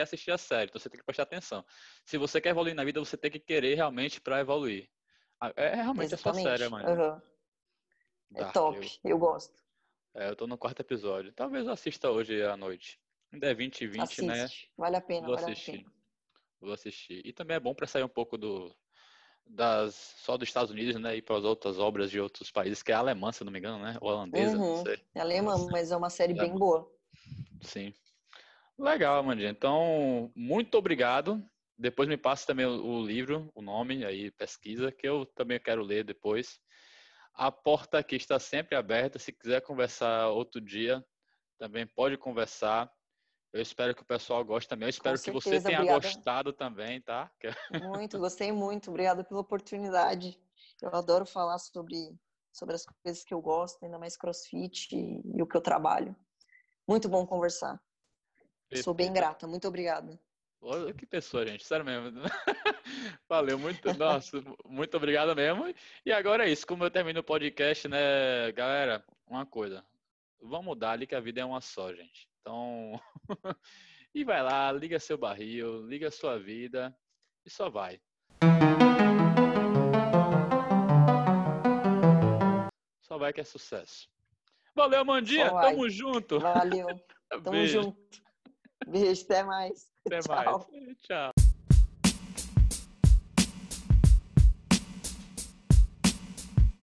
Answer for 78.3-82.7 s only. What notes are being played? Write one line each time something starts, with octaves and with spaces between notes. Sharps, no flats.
E3
D#3
B3
G#3
E3
B3
G#3
C#3
A3
F3
D#3
C4
G3
D3
B3
F#3
D#3
B3
G3
E3
A2
G3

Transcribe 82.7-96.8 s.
Só vai que é sucesso. Valeu, Mandinha. Tamo junto. Valeu. Tamo Beijo. junto. Beijo, até mais. Até Tchau. mais. Tchau.